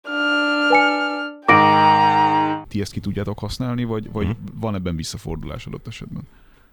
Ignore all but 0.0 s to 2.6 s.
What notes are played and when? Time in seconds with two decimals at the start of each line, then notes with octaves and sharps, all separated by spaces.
0.10 D4 F6
0.70 B4 G#5 C#7
1.48 G#2 D#3 G5 A#5 D6 A#6 D7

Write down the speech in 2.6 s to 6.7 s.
ti ezt ki tudjátok használni, vagy, vagy uh-huh. van ebben visszafordulás adott esetben?